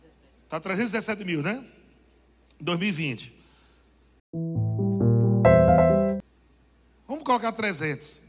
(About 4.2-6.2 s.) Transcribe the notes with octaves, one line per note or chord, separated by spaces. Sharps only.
E3
A2
G3
A#2
G3
E2 C5 E5
E2 F5
C5 E5
G3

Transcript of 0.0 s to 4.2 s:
Está 317 mil, né? 2020.